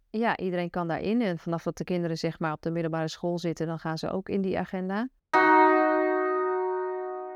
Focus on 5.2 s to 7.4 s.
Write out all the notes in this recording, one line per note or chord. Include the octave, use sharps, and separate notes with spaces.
D#4 F#4